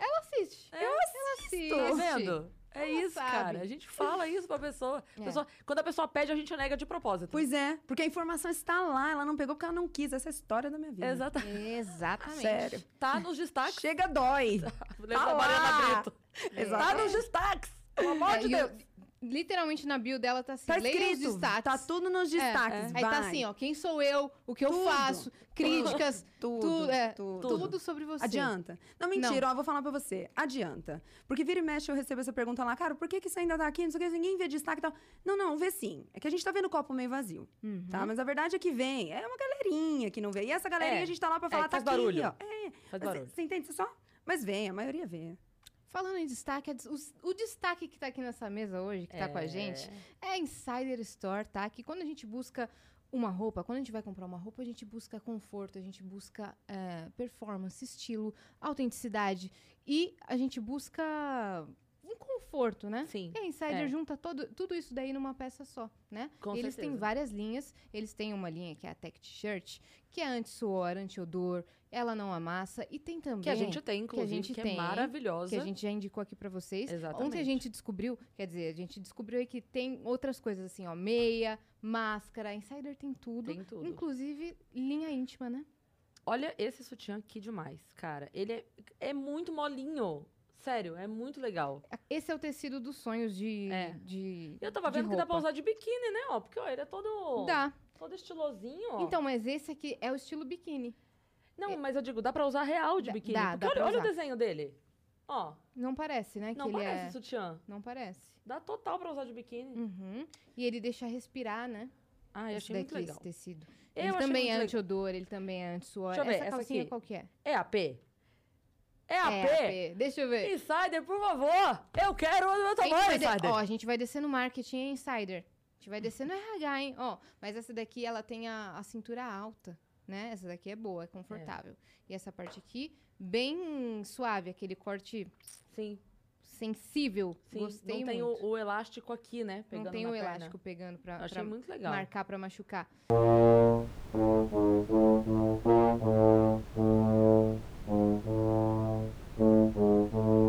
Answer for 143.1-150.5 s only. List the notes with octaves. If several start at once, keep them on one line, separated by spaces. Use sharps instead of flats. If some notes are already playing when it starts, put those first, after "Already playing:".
Already playing: A#2
A2
G#2
A2
A2
A#2
A2
A2
G#2
A2
A2
G#2
A2